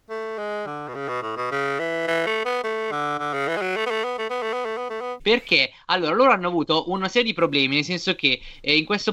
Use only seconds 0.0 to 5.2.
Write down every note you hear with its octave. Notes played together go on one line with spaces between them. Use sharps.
A3
G#3
D3
B2
C#3
B2
A2
B2
C#3
E3
E3
A3
B3
A3
D3
D3
C#3
E3
G#3
F#3
A3
B3
A3
B3
A3
B3
A3
B3
A3
B3
A3
B3